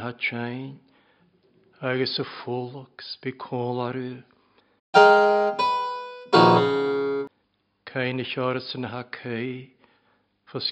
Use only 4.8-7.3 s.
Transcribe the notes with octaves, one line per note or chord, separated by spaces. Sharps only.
G#3 A#4 F5 G5
B4
A#1 D#3 F3 A#3 F#4 B4
C#3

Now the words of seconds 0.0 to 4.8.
hatsain, agos y ffwlwg sbicol arw.